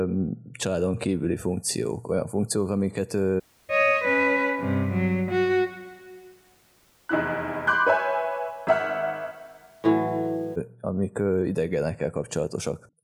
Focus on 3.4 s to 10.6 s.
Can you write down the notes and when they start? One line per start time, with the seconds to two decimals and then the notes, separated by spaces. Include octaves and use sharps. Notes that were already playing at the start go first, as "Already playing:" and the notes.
3.71 C#5 D#5
4.04 C#4 B4
4.60 G2 C3
4.92 F#3
5.31 F#4
7.09 F1 E2 D#4 E4 F#6
7.67 B5 C6 D6 F#6 G6
7.87 B4 C#5 E5 G#5
8.67 G#1 E5 F#5 F6
9.84 A2 E3 F#3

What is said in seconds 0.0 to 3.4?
családon kívüli funkciók, olyan funkciók, amiket,